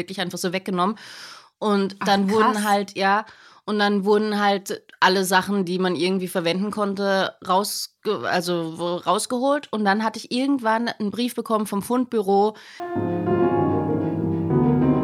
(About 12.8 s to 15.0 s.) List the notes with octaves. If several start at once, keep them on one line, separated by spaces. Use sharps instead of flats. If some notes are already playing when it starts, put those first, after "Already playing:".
Already playing: F4
G#2 F3
G#2 D#3 F#3 F4
C#4
G2 D#3 F#3 C#4
A#3
G#2 E3 A#3
G2 E3
D2 D3 F#3 B3
A#3
C3 D#3 F#3 C4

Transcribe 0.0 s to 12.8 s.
wirklich einfach so weggenommen. Und dann krass. wurden halt, ja, und dann wurden halt alle Sachen, die man irgendwie verwenden konnte, rausge also rausgeholt. Und dann hatte ich irgendwann einen Brief bekommen vom Fundbüro,